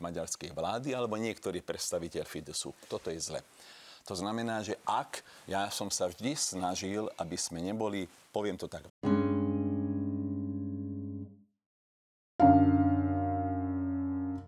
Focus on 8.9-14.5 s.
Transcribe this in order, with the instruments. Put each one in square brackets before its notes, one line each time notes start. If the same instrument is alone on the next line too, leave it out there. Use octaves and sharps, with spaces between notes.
[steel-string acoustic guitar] G2 G#3 C#4
[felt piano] F#2 D3 F5